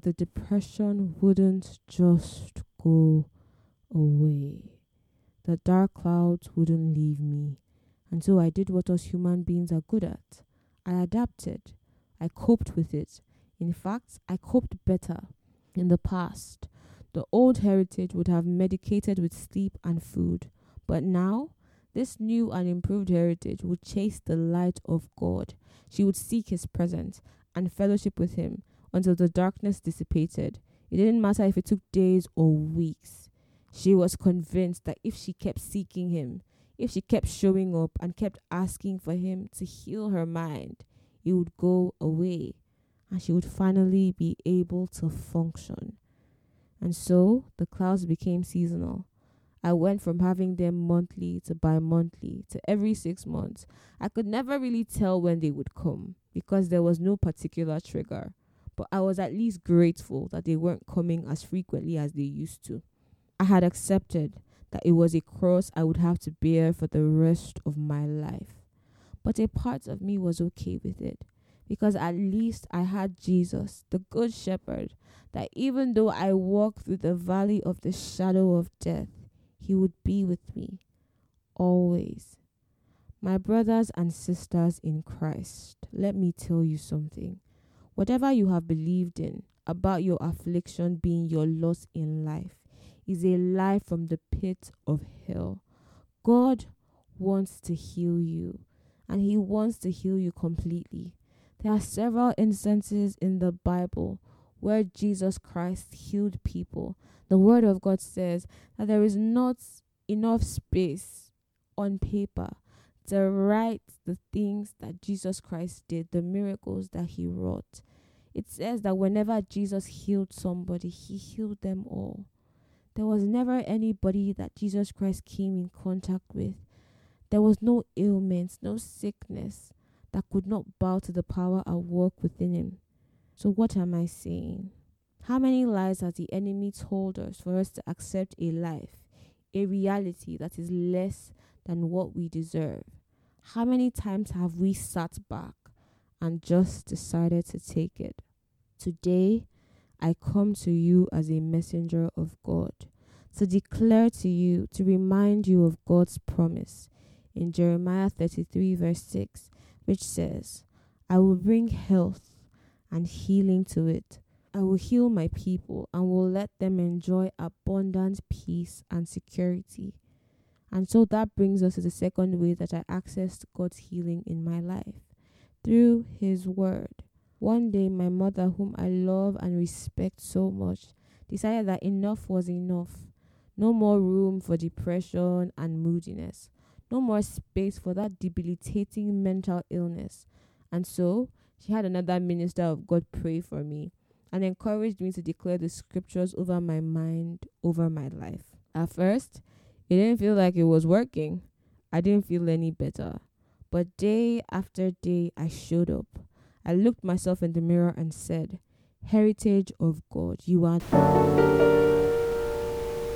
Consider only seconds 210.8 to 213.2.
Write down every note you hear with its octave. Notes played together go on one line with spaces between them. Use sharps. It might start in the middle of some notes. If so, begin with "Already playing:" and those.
F#2 D3 F#3 A#3 D4 F#4 A4
F#4 A4
G4 A#4
A#4 D5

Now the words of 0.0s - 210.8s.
the depression wouldn't just go away. The dark clouds wouldn't leave me. And so I did what us human beings are good at. I adapted. I coped with it. In fact, I coped better. In the past, the old heritage would have medicated with sleep and food. But now, this new and improved heritage would chase the light of God. She would seek his presence and fellowship with him until the darkness dissipated. It didn't matter if it took days or weeks. She was convinced that if she kept seeking him, if she kept showing up and kept asking for him to heal her mind, it would go away and she would finally be able to function. And so the clouds became seasonal. I went from having them monthly to bi monthly to every six months. I could never really tell when they would come because there was no particular trigger, but I was at least grateful that they weren't coming as frequently as they used to. I had accepted that it was a cross I would have to bear for the rest of my life. But a part of me was okay with it because at least I had Jesus, the Good Shepherd, that even though I walk through the valley of the shadow of death, He would be with me always. My brothers and sisters in Christ, let me tell you something. Whatever you have believed in about your affliction being your loss in life is a lie from the pit of hell. God wants to heal you, and He wants to heal you completely. There are several instances in the Bible where Jesus Christ healed people. The Word of God says that there is not enough space on paper to write the things that Jesus Christ did, the miracles that He wrought. It says that whenever Jesus healed somebody, He healed them all. There was never anybody that Jesus Christ came in contact with. There was no ailments, no sickness that could not bow to the power at work within him. So, what am I saying? How many lies has the enemy told us for us to accept a life, a reality that is less than what we deserve? How many times have we sat back and just decided to take it? Today, I come to you as a messenger of God to declare to you, to remind you of God's promise in Jeremiah 33, verse 6, which says, I will bring health and healing to it. I will heal my people and will let them enjoy abundant peace and security. And so that brings us to the second way that I accessed God's healing in my life through His Word. One day, my mother, whom I love and respect so much, decided that enough was enough. No more room for depression and moodiness. No more space for that debilitating mental illness. And so, she had another minister of God pray for me and encouraged me to declare the scriptures over my mind, over my life. At first, it didn't feel like it was working. I didn't feel any better. But day after day, I showed up. I looked myself in the mirror and said, Heritage of God, you are